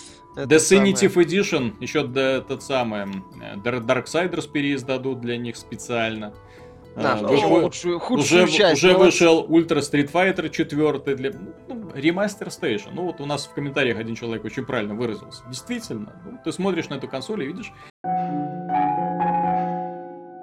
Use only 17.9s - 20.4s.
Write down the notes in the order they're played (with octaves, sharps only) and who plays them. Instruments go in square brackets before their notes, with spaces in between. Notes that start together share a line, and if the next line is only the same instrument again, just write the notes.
[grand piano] F3 F#5
D3
F3
F#5
D3 G#5
F3
F3 G#5
F3 F#5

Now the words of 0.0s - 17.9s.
Definitive Edition, еще да, тот самый Darksiders переиздадут для них специально. Да, uh, выход... худшую, худшую уже, часть, уже вышел Ultra Street Fighter 4 для ну, ремастер Station. Ну вот у нас в комментариях один человек очень правильно выразился. Действительно, ну, ты смотришь на эту консоль и видишь